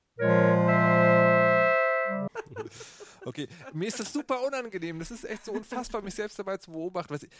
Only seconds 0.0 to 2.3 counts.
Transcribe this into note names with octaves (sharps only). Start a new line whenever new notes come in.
A#2 F3 G#3 A#4 C#5
C5 E5
C#3 G3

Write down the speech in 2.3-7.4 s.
Okay, mir ist das super unangenehm. Das ist echt so unfassbar, mich selbst dabei zu beobachten. Du,